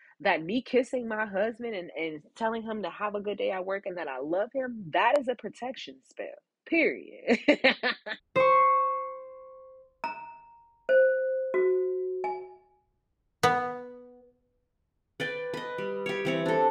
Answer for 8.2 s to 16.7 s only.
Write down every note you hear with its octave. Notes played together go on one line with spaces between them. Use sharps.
C5 C#6
A#5
C5
F#4
G#5
B3
B4 D5 G5
B4 D#5
G3
G4 C#5
E3 C4 C#5
D4 A4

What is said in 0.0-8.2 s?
that me kissing my husband and, and telling him to have a good day at work and that i love him that is a protection spell period